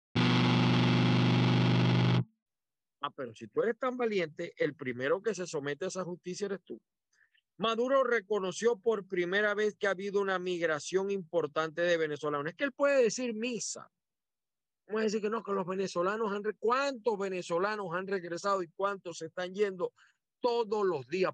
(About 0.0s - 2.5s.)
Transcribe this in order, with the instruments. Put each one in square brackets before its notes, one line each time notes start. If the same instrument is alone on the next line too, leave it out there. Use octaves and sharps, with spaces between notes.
[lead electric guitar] B2 F3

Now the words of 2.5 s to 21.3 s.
Ah, pero si tú eres tan valiente, el primero que se somete a esa justicia eres tú. Maduro reconoció por primera vez que ha habido una migración importante de venezolanos. Es que él puede decir misa, Vamos a decir que no, que los venezolanos han, ¿cuántos venezolanos han regresado y cuántos se están yendo todos los días?